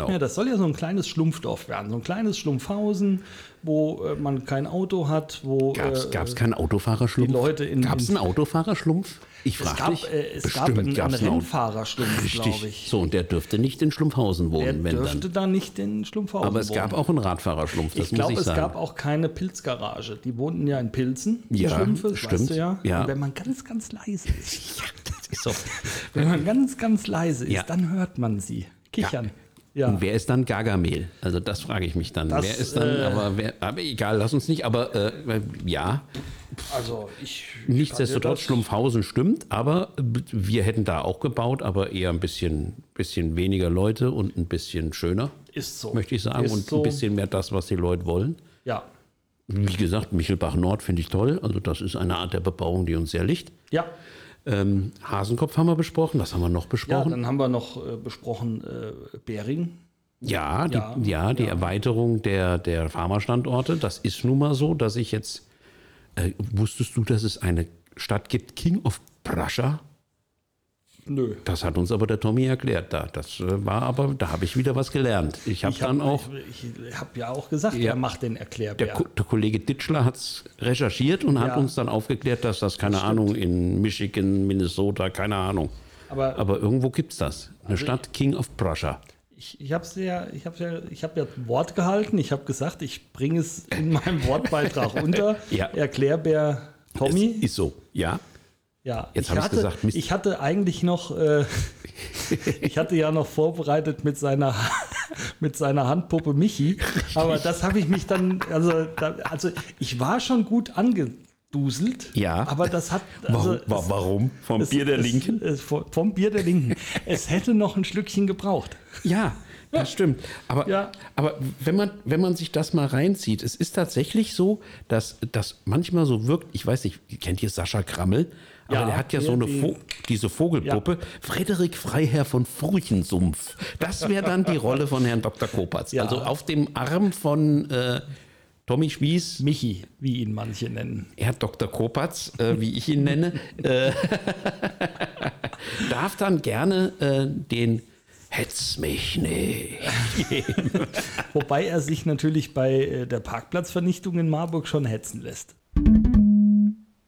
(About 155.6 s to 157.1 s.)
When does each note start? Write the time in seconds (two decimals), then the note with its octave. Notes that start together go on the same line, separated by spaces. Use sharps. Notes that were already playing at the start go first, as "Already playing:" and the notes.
155.76 D4
155.86 A3
155.95 C#4
156.04 B3
156.14 G#3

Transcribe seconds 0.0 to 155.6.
nicht mehr. Das soll ja so ein kleines Schlumpfdorf werden, so ein kleines Schlumpfhausen, wo äh, man kein Auto hat, wo Gab's, äh, keinen Autofahrerschlumpf? die Leute in- Gab's in- einen Autofahrerschlumpf? Ich es frage gab, dich. äh, es gab einen, einen Rennfahrerschlumpf, glaube ich. So, und der dürfte nicht in Schlumpfhausen Der wohnen, wenn dürfte dann. da nicht in Schlumpfhausen Aber es gab wohnen. auch einen Radfahrerschlumpf, das Ich glaube, muss ich es sagen. gab auch keine Pilzgarage. Die wohnten ja in Pilzen, die Ja, Schlümpfe, stimmt. weißt du ja. Ja. Und wenn man ganz, ganz leise ist, das ist so. wenn man ganz, ganz leise ist, Ja. dann hört man sie kichern. Ja. Und wer ist dann Gargamel? Also das frage ich mich dann. Das, wer ist dann, äh, aber, wer, aber egal, lass uns nicht, aber äh, ja, Also ich. nichtsdestotrotz, Schlumpfhausen stimmt, aber wir hätten da auch gebaut, aber eher ein bisschen, bisschen weniger Leute und ein bisschen schöner, Ist so. möchte ich sagen, Ist und so. ein bisschen mehr das, was die Leute wollen. Ja. Wie gesagt, Michelbach Nord finde ich toll. Also das ist eine Art der Bebauung, die uns sehr liegt. Ja. Ähm, Hasenkopf haben wir besprochen. Was haben wir noch Ja, besprochen? dann haben wir noch äh, besprochen äh, Bering. Ja, die, ja, Ja, die ja. Erweiterung der, der Pharmastandorte. Das ist nun mal so, dass ich jetzt. Äh, wusstest du, dass es eine Stadt gibt, King of Prussia? Nö. Das hat uns aber der Tommy erklärt. Da, das äh, war aber, da habe ich wieder was gelernt. Ich habe Ich dann auch. Ich, ich habe ja auch gesagt, Ja. er macht den Der, Erklärbär. Ko- der Kollege Ditschler hat es recherchiert und hat Ja. uns dann aufgeklärt, dass das, keine Ahnung, in Michigan, Minnesota, keine Ahnung. Aber- Aber irgendwo gibt es das. Eine Stadt King of Prussia. Ich, ich habe ja, ich habe ja, ich habe ja Wort gehalten. Ich habe gesagt, ich bringe es in meinem Wortbeitrag unter. Ja. Erklärbär Tommy. Es ist so, ja. Ja. jetzt ich hab ich's hatte, gesagt, Mist. Ich hatte eigentlich noch, äh, ich hatte ja noch vorbereitet mit seiner, mit seiner Handpuppe Michi. Aber das habe ich mich dann, also, da, also ich war schon gut ange duselt. Ja. Aber das hat. Warum? es- warum? Vom es- Bier der es- Linken? Es, vom Bier der Linken. es hätte noch ein Schlückchen gebraucht. Ja, das stimmt. Aber, Ja. aber wenn, man, wenn man sich das mal reinzieht, es ist tatsächlich so, dass das manchmal so wirkt, ich weiß nicht, kennt ihr Sascha Krammel? Aber Ja, der hat ja so eine Vo diese Vogelpuppe. Frederik Freiherr von Furchensumpf. Das wäre dann die Rolle von Herrn Dr. Kopatz. Ja. Also auf dem Arm von äh, Tommy Spieß, Michi, wie ihn manche nennen. Herr Dr. Kopatz, äh, wie ich ihn nenne, äh, darf dann gerne äh, den Hetz mich nicht. Wobei er sich natürlich bei äh, der Parkplatzvernichtung in Marburg schon hetzen lässt.